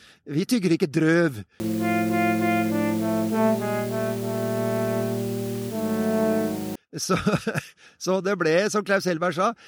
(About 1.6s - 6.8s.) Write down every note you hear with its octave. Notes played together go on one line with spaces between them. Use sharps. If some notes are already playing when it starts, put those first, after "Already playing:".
Already playing: A2 F3
F4
F4
F4
D4
A3
A#2 G3 A3
G#3
A3
A3
G#2 D#3 F#3 A3